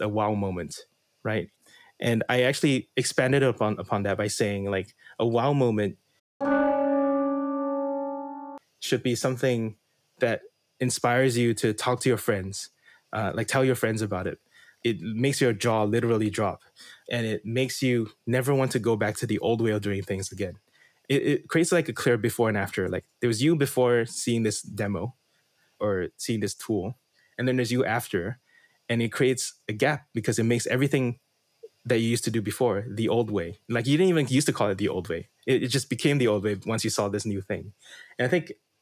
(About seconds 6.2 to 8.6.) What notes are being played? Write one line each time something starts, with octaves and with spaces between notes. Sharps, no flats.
C#4 D4